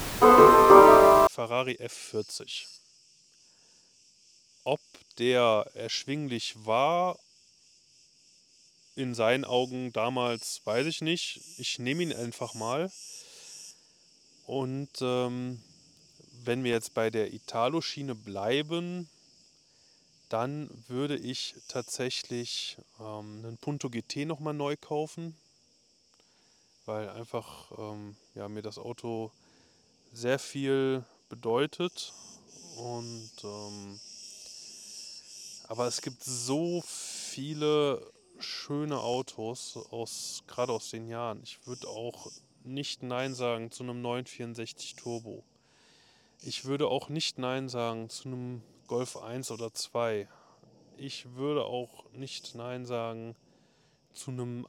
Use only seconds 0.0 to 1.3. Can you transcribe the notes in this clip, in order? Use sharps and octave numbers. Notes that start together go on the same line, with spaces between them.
B3 A4 C5
G4 A4 C5 D#5
G3 D#4 G4
E5